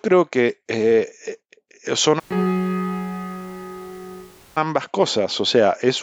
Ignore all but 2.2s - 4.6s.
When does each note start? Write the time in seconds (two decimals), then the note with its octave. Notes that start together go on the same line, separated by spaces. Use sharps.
2.30 F#3 G#4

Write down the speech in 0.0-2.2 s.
creo que son